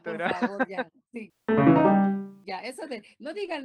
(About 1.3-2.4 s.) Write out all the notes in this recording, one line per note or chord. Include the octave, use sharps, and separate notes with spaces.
A3
C#3
E3
D#4
G3